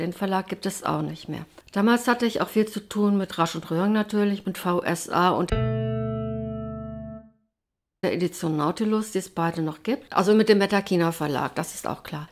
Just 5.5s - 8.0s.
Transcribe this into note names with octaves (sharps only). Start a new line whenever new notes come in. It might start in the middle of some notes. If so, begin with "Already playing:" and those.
D2 B2 A3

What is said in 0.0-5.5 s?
Den Verlag gibt es auch nicht mehr. Damals hatte ich auch viel zu tun mit Rasch und Röhring natürlich, mit VSA und